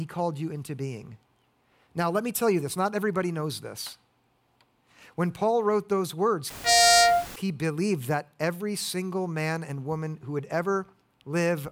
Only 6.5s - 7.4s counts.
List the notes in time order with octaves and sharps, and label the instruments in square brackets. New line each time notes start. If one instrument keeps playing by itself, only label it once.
[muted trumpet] A#4 [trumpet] F5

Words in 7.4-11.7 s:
he believed that every single man and woman who would ever live